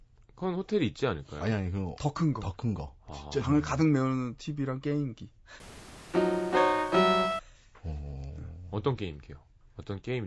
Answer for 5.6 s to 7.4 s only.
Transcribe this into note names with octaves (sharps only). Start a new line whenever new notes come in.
F3 F#3 D#4
D#4 F#4 C5 C#5
F#3 G3 E5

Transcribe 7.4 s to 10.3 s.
거. 어. 어떤 게임기요? 어떤 게임